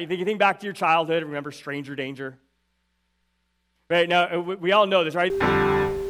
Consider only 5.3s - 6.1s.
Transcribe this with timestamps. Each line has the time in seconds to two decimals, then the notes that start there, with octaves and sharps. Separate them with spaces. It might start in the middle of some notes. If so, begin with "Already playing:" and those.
Already playing: G4
5.40 F2 D3 G3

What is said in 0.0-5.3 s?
If you think back to your childhood, remember stranger danger? Right, now we all know this, right?